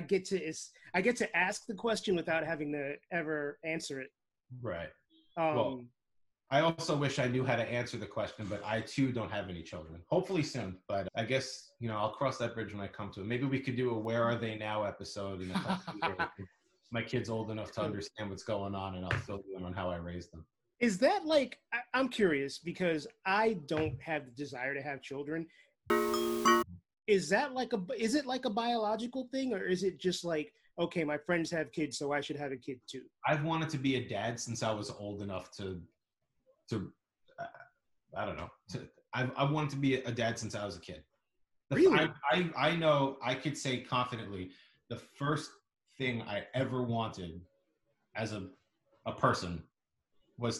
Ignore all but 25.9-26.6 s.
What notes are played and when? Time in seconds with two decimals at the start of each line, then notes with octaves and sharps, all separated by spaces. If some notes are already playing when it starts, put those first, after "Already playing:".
Already playing: A#3 F4 G#4
26.14 D#6
26.45 A#3 F4 C#6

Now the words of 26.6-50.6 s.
is that like a is it like a biological thing or is it just like okay my friends have kids so i should have a kid too I've wanted to be a dad since I was old enough to, to, I don't know. I've I wanted to be a dad since I was a kid. The- Really? I, I I know I could say confidently the first thing I ever wanted as a a person was